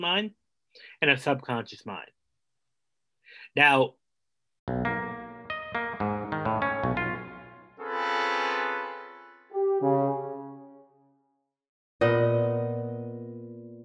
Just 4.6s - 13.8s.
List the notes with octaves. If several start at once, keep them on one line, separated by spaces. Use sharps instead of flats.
B1
A#3
D#5
A#3
G#2
D#3
A2
C#4
B1
F4
C4 C#4 F4 G#4 A4 B4
G4
C#3
A#2 B3 D#5